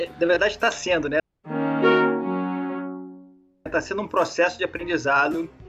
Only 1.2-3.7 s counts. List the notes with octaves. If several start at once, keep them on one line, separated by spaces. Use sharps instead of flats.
D#3 A#3 C#4
F#4 A#4
F#3 C#4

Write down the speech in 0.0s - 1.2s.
É, na verdade está sendo, né?